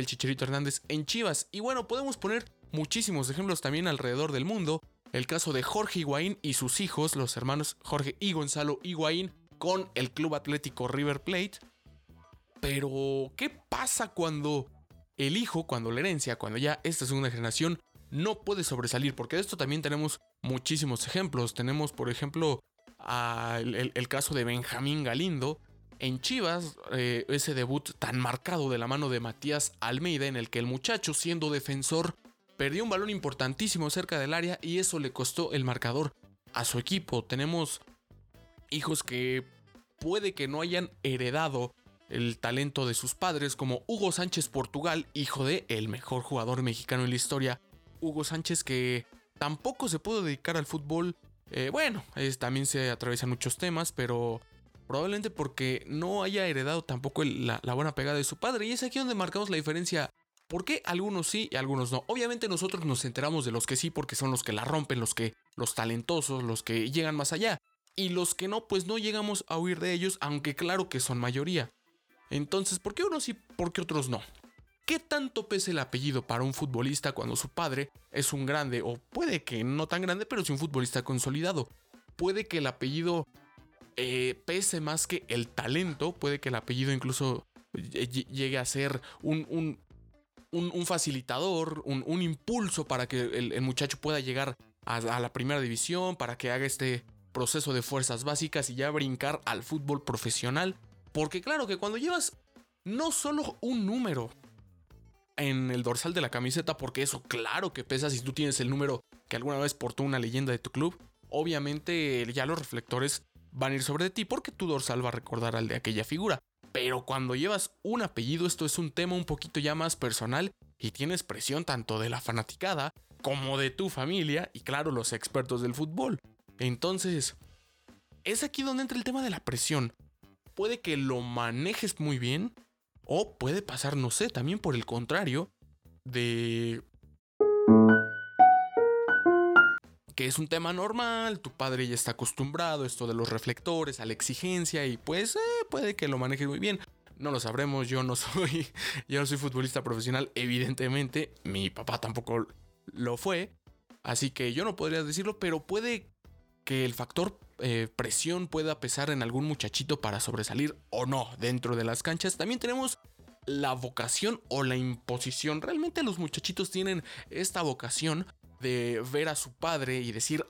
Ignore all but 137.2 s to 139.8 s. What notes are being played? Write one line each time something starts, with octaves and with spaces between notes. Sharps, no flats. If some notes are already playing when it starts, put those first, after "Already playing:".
G#4
A2
F#6
F#5
A#4
F#6
F4
F6